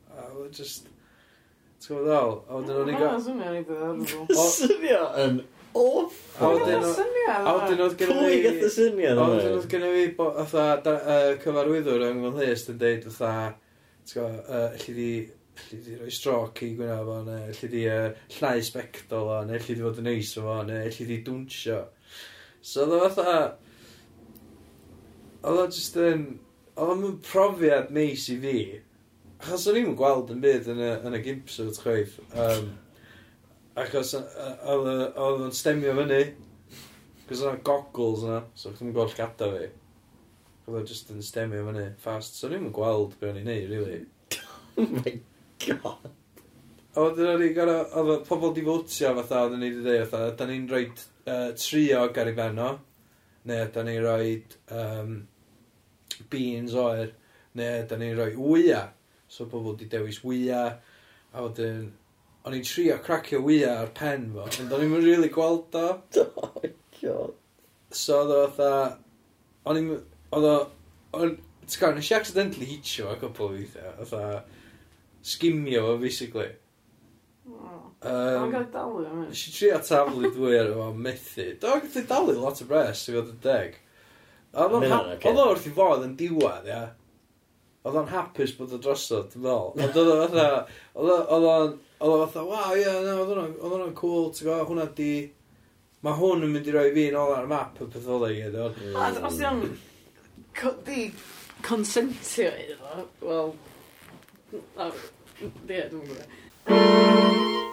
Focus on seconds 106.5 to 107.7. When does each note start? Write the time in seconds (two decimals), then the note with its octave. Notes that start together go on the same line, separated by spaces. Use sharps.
106.69 G3 A3 F4 G#4 A#4 C6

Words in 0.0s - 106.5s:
A oedd just... Ti'n gwybod ddol? A wedyn o'n i gael... Swnio ni o, Swnio yn off. A wedyn oedd gen i... Pwy gath y syniad yma? A wedyn oedd gen i fi, fatha, cyfarwyddwr yng Nghymru yn deud, fatha, ti'n gwybod, allu di allu di roi stroc i gwyna fo, neu allu di uh, llnau sbectol o, neu allu di fod yn neis o fo, neu allu di dwnsio. So oedd o fatha, oedd o just yn... Oedd o'n profiad neis i fi. Achos o'n i'n gweld yn byd yn y, yn y gimpsuit chweith. Um, achos oedd o'n stemio fyny. Cos o'n goggles yna, so chdi'n gweld gada fi. Oedd o just yn stemio fyny fast. So o'n i'm gweld be o'n i'n neud, really. oh my god. A wedyn o'n i gara, oedd pobl di fwtio fatha, oedd ni wedi dweud, fatha, da ni'n rhoi uh, trio ar ei ben o, neu da ni'n rhoi um, beans oer, neu da ni'n rhoi wya, So pobl di dewis wya, a wedyn, o'n i'n trio cracio wya ar pen fo, ond o'n i'n really gweld o. Oh my god. So oedd o fatha, o'n i'n, oedd o, o'n, ti'n gael, nes i accidentally hitio a couple o weithiau, fatha, skimio fo, basically. Um, cael dalu am hyn. Nes i trio taflu dwy ar efo methu. Do, gath i dalu lot o bres, i fod yn deg. Oedd o'n hap- oedd o wrth i fod yn diwedd, ia. Oedd o'n hapus bod o drosodd, dwi'n fel. Ond oedd o'n fatha, oedd o- oedd o'n, oedd o'n fatha, waw, ia, na, oedd o'n- oedd o'n cool, ti'n gwybod, hwnna di... Mae hwn yn mynd i roi fi yn ôl ar y map y peth fel ei gyd, oedd. A os yw'n... co- Di consentio iddo, wel... na, Ie, dwi'n gwybod.